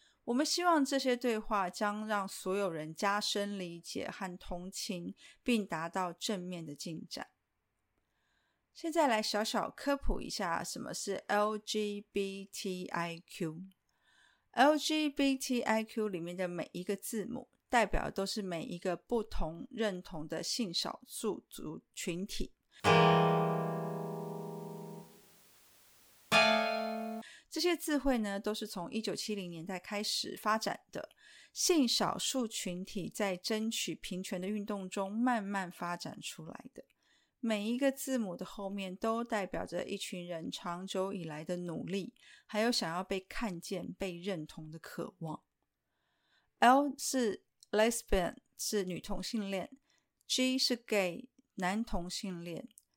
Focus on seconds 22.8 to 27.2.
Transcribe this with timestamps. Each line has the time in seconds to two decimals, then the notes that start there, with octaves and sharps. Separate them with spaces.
22.84 E3 G3 G#3 A#3
26.32 A3 D5 D#5 F5 F#5 G#5